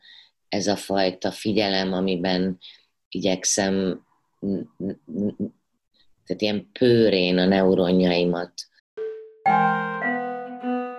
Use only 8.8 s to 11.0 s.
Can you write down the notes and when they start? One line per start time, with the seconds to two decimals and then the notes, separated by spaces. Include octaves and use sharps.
8.97 A4
9.46 E3 G#3 A#4 C5 G5 G#5
10.02 B3 F5
10.61 B3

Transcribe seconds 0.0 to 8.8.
ez a fajta figyelem, amiben igyekszem tehát ilyen pőrén a neuronjaimat